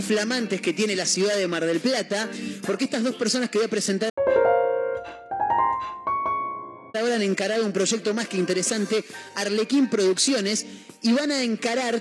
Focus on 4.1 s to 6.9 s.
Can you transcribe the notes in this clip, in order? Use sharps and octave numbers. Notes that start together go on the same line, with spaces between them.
C#5
C5
A#4
F5
G5
G#5
A#5
C6
C#6
C#6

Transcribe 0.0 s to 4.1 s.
flamantes que tiene la ciudad de Mar del Plata, porque estas dos personas que voy a presentar